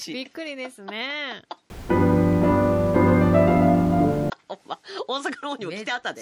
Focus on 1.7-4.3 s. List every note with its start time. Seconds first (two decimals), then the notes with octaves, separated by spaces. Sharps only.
1.89 G2 F3 B3 D4 B4
2.42 G2 F3 B3 D4
2.94 G2 F3 B3 D4 C5
3.08 C5
3.21 D5
3.34 E5
3.47 G2 F3 B3 D4 F5
3.62 F5
3.77 F5
3.92 F5
3.99 D3 F3 A3 D4
4.08 F5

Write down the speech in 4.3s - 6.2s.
ほんま、大阪の方にも来てあったで。